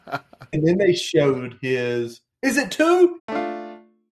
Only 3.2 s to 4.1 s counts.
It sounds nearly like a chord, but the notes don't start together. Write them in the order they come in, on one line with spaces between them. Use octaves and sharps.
A3 D4 F4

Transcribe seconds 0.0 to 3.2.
And then they showed his Is it two?